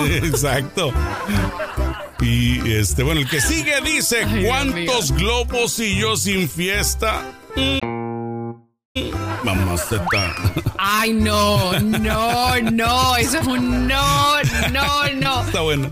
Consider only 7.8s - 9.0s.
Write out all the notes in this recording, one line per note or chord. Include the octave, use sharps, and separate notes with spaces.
A#2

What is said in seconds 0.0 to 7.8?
Exacto. Y este, bueno, el que sigue dice: Ay, ¿Cuántos globos y yo sin fiesta?